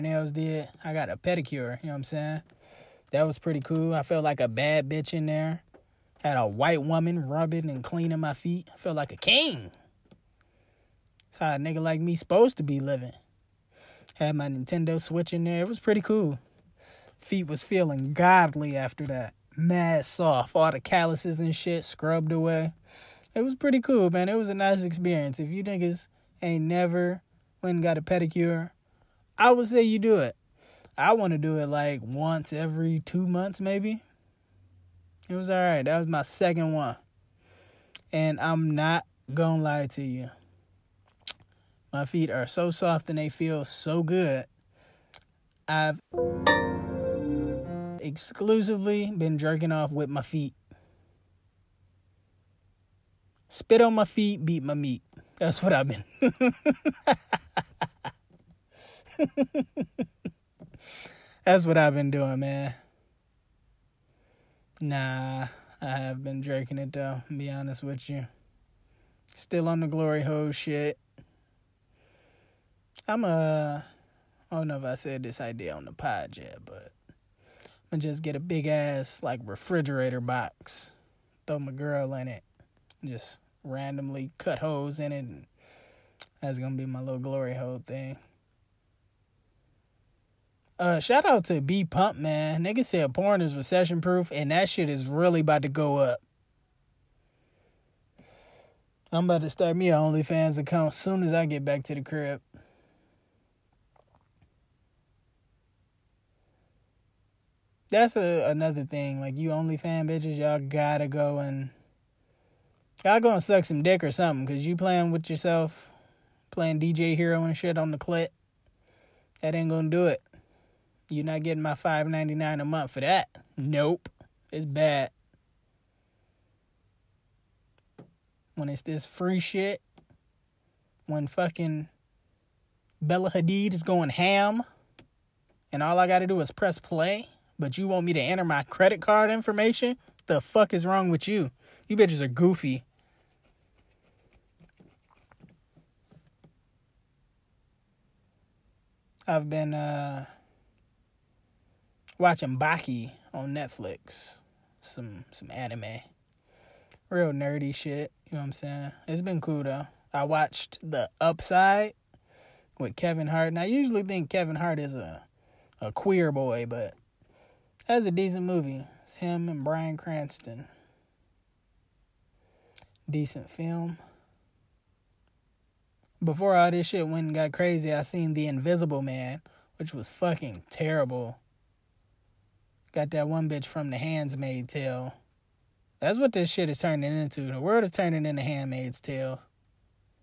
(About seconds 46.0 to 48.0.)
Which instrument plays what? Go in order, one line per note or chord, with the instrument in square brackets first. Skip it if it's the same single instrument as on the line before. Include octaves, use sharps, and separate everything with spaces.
[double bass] G#1 F2 [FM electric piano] F4 B4
[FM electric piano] D4 A#4 C5 [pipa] D5 A#5
[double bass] G1 C2
F3